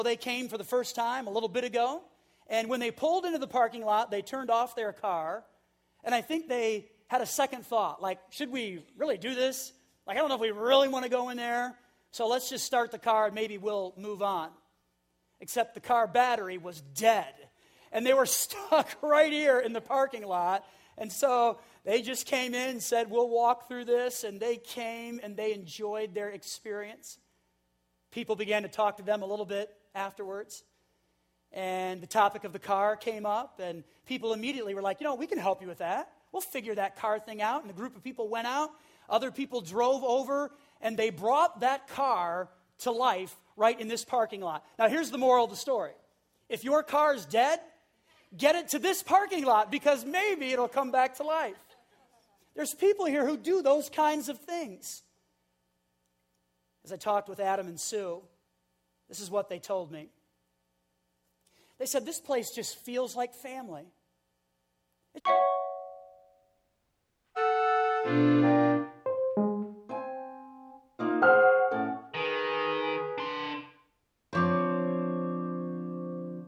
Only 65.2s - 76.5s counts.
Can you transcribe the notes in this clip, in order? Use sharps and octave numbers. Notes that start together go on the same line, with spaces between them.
C#5 E5 F#5 C#6
A4 F#5 E6
B2 D4 F4 C5
A#4 D5 G5
C5
G#3
C4 G#5
A#3 D#4 F4
G#4 C5 C#5 F#5 F6
A2 C#4 A4
D#3 G#4 B4
D4 C6
D3 F3 C4 C5 C#5 D6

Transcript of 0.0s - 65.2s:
they came for the first time a little bit ago. And when they pulled into the parking lot, they turned off their car. And I think they had a second thought like, should we really do this? Like, I don't know if we really want to go in there. So let's just start the car and maybe we'll move on. Except the car battery was dead. And they were stuck right here in the parking lot. And so they just came in and said, We'll walk through this. And they came and they enjoyed their experience. People began to talk to them a little bit afterwards. And the topic of the car came up, and people immediately were like, You know, we can help you with that. We'll figure that car thing out. And the group of people went out. Other people drove over and they brought that car to life right in this parking lot. Now, here's the moral of the story if your car is dead, get it to this parking lot because maybe it'll come back to life. There's people here who do those kinds of things. As I talked with Adam and Sue, this is what they told me. They said, This place just feels like family. It